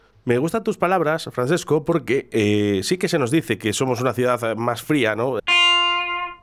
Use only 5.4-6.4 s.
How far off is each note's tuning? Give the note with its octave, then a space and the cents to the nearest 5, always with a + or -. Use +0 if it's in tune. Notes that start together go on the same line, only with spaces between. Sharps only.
F4 +5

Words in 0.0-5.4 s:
Me gustan tus palabras, Francesco, porque eh, sí que se nos dice que somos una ciudad más fría, ¿no?